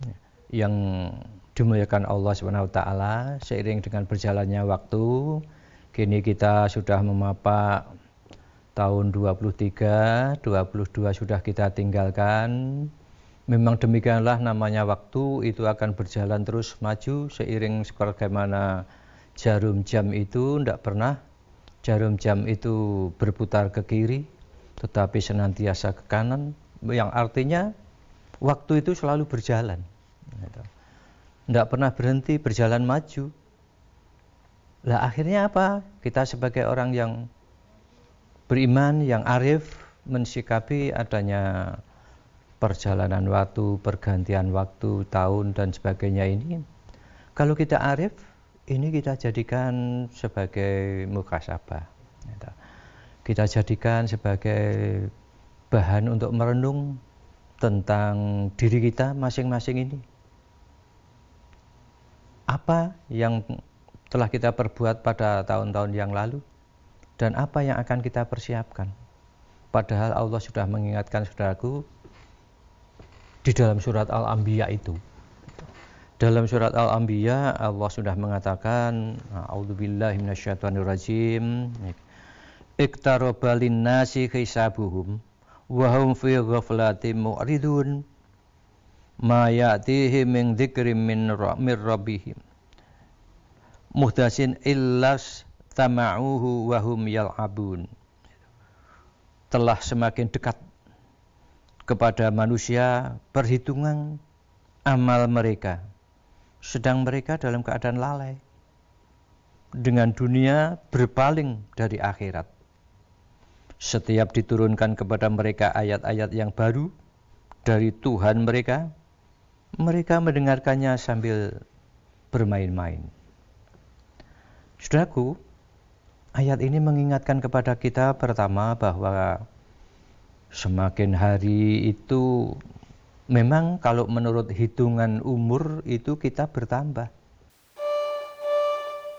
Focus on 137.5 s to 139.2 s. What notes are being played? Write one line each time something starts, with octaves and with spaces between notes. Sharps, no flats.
D5
D5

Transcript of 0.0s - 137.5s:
yang dimuliakan Allah Subhanahu wa taala, seiring dengan berjalannya waktu, kini kita sudah memapak tahun 23, 22 sudah kita tinggalkan. Memang demikianlah namanya waktu itu akan berjalan terus maju seiring sebagaimana jarum jam itu tidak pernah jarum jam itu berputar ke kiri tetapi senantiasa ke kanan yang artinya waktu itu selalu berjalan tidak pernah berhenti berjalan maju lah akhirnya apa kita sebagai orang yang beriman yang arif mensikapi adanya perjalanan waktu pergantian waktu tahun dan sebagainya ini kalau kita arif ini kita jadikan sebagai mukasabah. Gitu. Kita jadikan sebagai bahan untuk merenung tentang diri kita masing-masing ini. Apa yang telah kita perbuat pada tahun-tahun yang lalu dan apa yang akan kita persiapkan. Padahal Allah sudah mengingatkan saudaraku di dalam surat Al-Anbiya itu. Dalam surat Al-Anbiya Allah sudah mengatakan A'udzubillahi minasyaitonirrajim. Iktaraba lin-nasi hisabuhum wa hum fi ghaflatin mu'ridun. Ma ya'tihim min dzikrin min rabbihim. Muhdasin illas tama'uhu wahum yal'abun. Telah semakin dekat kepada manusia perhitungan amal mereka. Sedang mereka dalam keadaan lalai. Dengan dunia berpaling dari akhirat setiap diturunkan kepada mereka ayat-ayat yang baru dari Tuhan mereka mereka mendengarkannya sambil bermain-main Saudaraku, Ayat ini mengingatkan kepada kita pertama bahwa semakin hari itu memang kalau menurut hitungan umur itu kita bertambah.